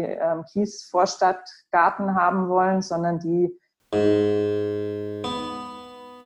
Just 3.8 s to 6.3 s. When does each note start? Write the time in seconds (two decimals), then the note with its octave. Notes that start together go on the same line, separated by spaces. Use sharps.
3.93 G#2
5.24 B3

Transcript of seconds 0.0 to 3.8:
ähm, Kies-Vorstadtgarten haben wollen, sondern die